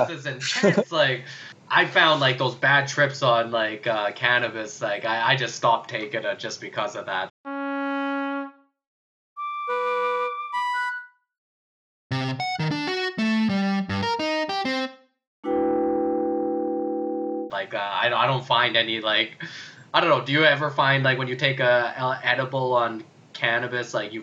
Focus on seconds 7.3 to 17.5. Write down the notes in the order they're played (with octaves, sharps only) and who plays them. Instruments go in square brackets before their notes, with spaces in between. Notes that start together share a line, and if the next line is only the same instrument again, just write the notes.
[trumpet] C#4
[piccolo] D6
[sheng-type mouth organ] B4
B5
[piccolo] F#6
[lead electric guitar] C3
F#5
D#3
D4
F#4
A3
G3
G2
A#4
D#4
G4
C4
[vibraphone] A3 D4 E4 F#4 B4 G5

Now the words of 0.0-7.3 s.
this is intense. like, I found like those bad trips on like uh, cannabis. Like, I, I just stopped taking it just because of that.